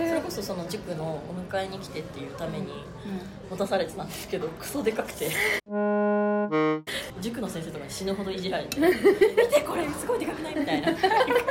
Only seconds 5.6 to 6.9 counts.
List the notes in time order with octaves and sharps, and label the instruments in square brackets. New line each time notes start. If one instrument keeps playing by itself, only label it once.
[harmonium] G#3
[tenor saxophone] D#3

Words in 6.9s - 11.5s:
塾の先生とかに死ぬほどいじられて「見てこれすごいでかくない?」みたいな。